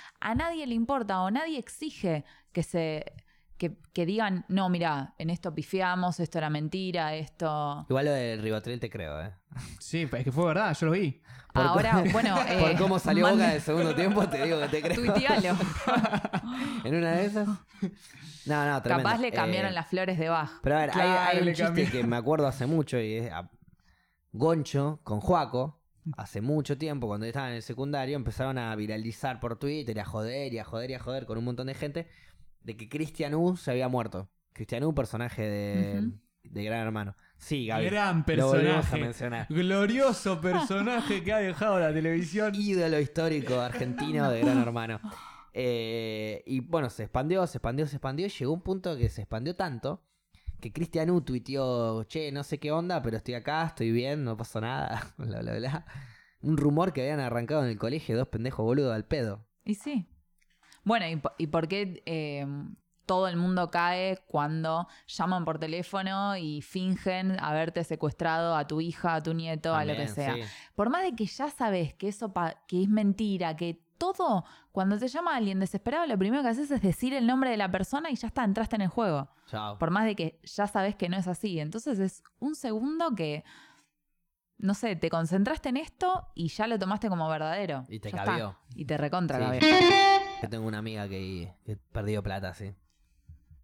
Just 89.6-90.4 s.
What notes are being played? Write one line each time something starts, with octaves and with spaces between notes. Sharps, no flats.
D#4
F#4
F4
G4